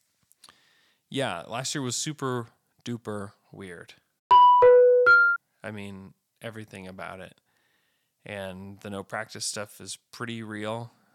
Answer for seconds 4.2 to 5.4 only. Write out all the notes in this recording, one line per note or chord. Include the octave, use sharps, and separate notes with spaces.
B5
B4
F6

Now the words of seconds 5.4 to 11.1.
I mean, everything about it. And the no practice stuff is pretty real.